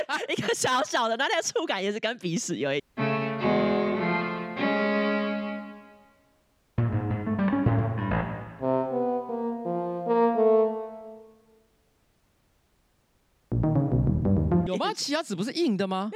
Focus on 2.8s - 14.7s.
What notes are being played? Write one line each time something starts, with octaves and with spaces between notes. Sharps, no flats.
C#3 A3
E2 G#3 F#4
F3 A3
G#3 C#4
A#2
G#2
G#2
A3
G3
C#4
A2
A2
G2
A1
C3
B3
A#3
F3
A#3
A3
A#1
D#3
C#3
B1
D#1
G2
D#2
F3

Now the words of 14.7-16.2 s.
有吗？奇亚籽不是硬的吗？